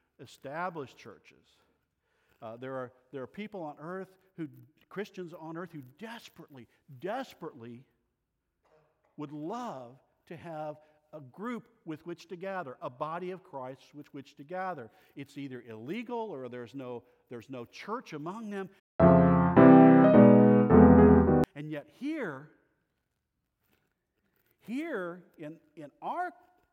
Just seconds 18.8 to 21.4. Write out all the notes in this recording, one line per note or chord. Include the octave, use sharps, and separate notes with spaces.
F2 C#3 F3 E5
C3 E3 G3 C4 E4
D#5
B2 G#3 B3 D#4 D5
E2 C3 F3 G#3 B3 A4
G#4
G4
D#3 G3 B3 F#4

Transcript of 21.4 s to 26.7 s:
And yet, here, here in, in our